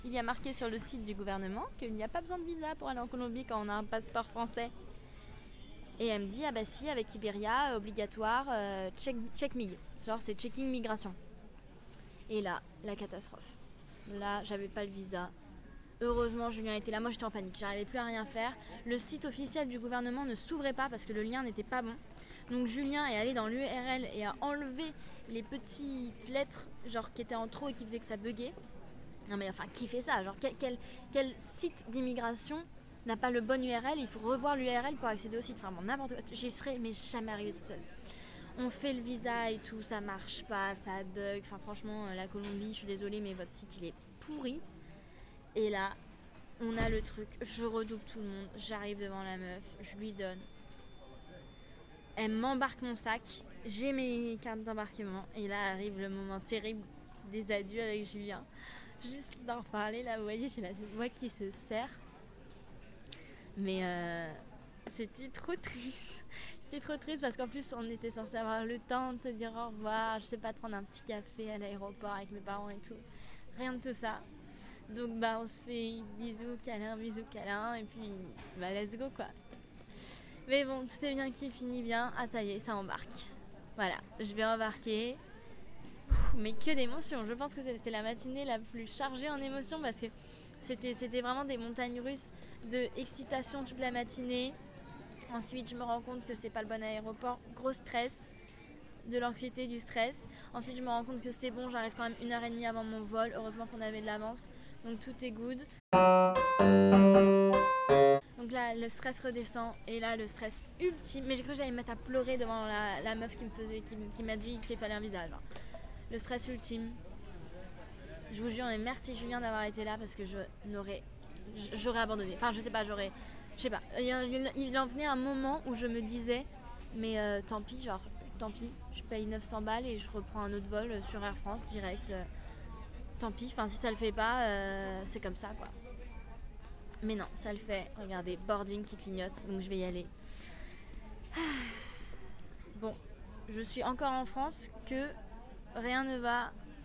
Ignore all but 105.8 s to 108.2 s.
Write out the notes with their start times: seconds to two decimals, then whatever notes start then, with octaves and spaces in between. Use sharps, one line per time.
105.93 F#3
106.36 C5
106.60 G2
106.92 G3
107.14 G3
107.53 C5
107.89 C#3